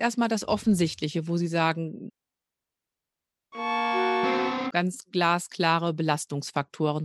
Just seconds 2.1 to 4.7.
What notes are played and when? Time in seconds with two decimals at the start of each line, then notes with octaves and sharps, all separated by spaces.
3.56 A#3 A5 C#6
3.93 F#4
4.24 B3 C4